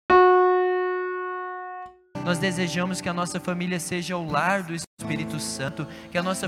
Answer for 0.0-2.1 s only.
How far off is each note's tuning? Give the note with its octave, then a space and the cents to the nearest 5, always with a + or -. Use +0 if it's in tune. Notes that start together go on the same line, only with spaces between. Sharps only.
F#4 -25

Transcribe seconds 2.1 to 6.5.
Nós desejamos que a nossa família seja o lar do Espírito Santo, que a nossa